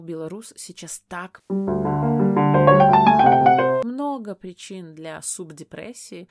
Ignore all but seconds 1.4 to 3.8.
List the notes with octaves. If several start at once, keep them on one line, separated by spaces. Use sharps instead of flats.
G3
D2
D3
A#3
G3
D3
D2 C5
G3 C#5
G5
D2 A5
A3 G#5
G5
C3 F#5
G5
C3
F#5
C5